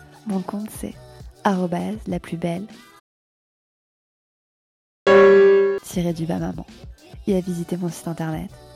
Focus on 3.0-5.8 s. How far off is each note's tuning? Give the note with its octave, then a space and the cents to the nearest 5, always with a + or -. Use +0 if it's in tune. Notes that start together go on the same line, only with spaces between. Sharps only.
G3 +5 C#5 +0